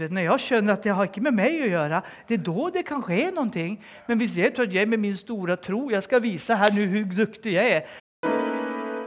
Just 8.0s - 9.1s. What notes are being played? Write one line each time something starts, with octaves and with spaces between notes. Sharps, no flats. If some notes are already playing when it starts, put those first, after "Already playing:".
A3 A#3 C#4 D#4 E4 B4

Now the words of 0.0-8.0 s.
Når jeg skjønner at det har ikke med meg å gjøre, det er da det kan skje noe. Men hvis jeg tror at jeg med min store tro jeg skal vise her nu hvor dyktig jeg er,